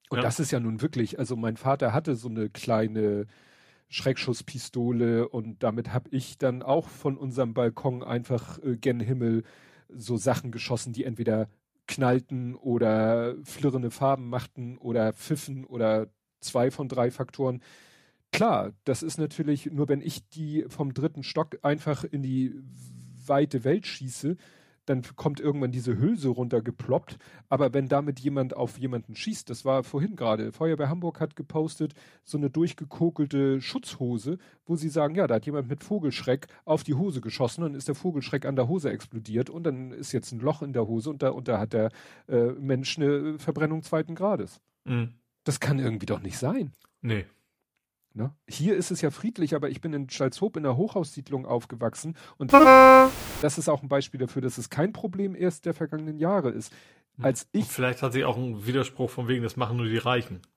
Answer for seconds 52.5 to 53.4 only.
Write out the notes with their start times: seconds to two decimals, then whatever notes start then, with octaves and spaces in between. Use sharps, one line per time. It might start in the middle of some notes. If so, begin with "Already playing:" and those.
52.53 C#4
52.59 D#4
52.65 C4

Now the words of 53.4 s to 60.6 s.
das ist auch ein Beispiel dafür, dass es kein Problem erst der vergangenen Jahre ist. Hm. Als ich. Und vielleicht hat sie auch einen Widerspruch von wegen, das machen nur die Reichen.